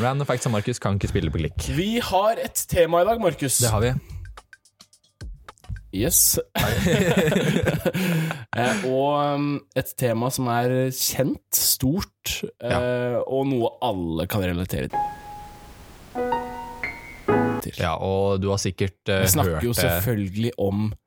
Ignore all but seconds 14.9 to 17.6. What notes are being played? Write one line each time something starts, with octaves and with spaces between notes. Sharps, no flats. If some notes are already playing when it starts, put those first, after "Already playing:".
G#5
B3 B4
A#5
C7 C#7
A1 B3 G#4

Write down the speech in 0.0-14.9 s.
Random facts av Markus kan ikke spille på klikk. Vi har et tema i dag, Markus. Det har vi. Yes. eh, og um, et tema som er kjent, stort, eh, og noe alle kan relatere